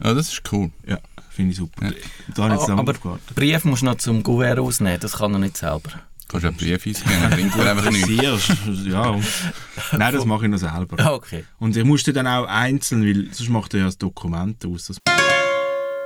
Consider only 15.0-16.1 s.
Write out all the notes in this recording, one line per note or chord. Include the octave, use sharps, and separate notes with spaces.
F4
C#5
F4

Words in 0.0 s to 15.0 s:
Ja, das ist cool. Ja, finde ich super. Ja. Da oh, aber Brief musst du noch zum Gouverneur ausnehmen, das kann er nicht selber. Kannst du einen Brief einscannen, bringt dir einfach nichts. ja. Nein, das mache ich noch selber. Ah, okay. Und ich musste dann auch einzeln, weil sonst macht er ja das Dokument aus, das